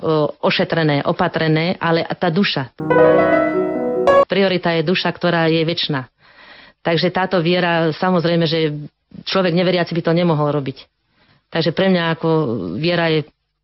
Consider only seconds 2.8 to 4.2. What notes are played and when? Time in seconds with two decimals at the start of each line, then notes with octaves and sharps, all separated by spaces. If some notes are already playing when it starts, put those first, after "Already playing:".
Already playing: F#2 D#3
2.90 F#2 B4
2.98 D#5
3.04 C#5
3.10 F#2
3.18 E5
3.32 D#4 E5
3.54 F#3
3.75 B3
3.95 F#3
4.07 C#5